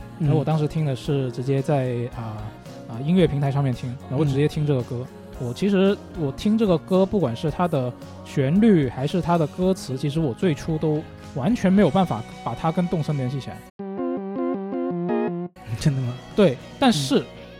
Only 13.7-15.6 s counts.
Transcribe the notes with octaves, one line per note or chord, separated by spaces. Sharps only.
G3
C4 F4
G3
C4 F4
G3
C4 F4
F3
A#3 F4 G#4 D#5
F3